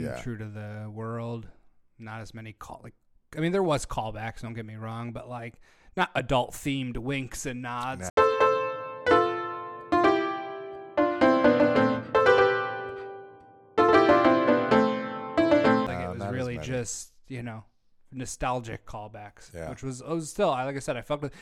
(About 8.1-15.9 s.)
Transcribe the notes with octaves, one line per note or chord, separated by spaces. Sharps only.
A4 C5
A4 C5
B4
F4 A4
F4
E4 G4
D4 F4
C4 E4
B3 D4
B3 D4
A3 C4
A4 C5
G4 B4
G4 B4
F4 A4
A4
E4 G4
D4 F4
C4 E4
B3 D4
A3 C4
E4
D4
A3 C4